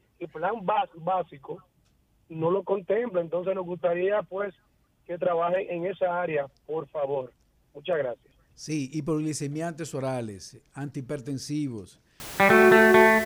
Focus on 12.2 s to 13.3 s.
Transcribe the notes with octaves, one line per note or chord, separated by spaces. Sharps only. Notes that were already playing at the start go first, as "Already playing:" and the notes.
G3
A3 F#4
A3
F#4
A3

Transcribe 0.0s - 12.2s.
el plan bas- básico no lo contempla. Entonces nos gustaría pues que trabajen en esa área, por favor. Muchas gracias. Sí, hipoglicemiantes orales, antihipertensivos,